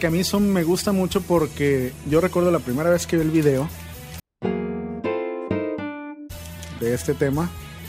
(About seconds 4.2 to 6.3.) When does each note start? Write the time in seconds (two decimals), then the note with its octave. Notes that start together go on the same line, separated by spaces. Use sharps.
4.42 E2 F#3 A#3 G#4 F5
5.04 C4 E4 F4 A4 C5
5.51 D#4 E4 A4 A#4 C5 D#5
5.78 D4